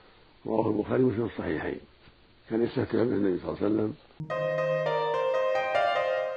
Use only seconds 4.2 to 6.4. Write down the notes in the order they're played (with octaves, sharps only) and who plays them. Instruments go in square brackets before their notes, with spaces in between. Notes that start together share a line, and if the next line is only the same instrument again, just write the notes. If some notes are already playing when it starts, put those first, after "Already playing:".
Already playing: [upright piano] D#3
[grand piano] C5 D#5
C5 D#5
A#4 D5
C5
C5 D#5
D#5 G5
D5 F5
C5 D#5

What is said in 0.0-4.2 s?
رواه البخاري ومسلم الصحيحين كان يستفتح به النبي صلى الله عليه وسلم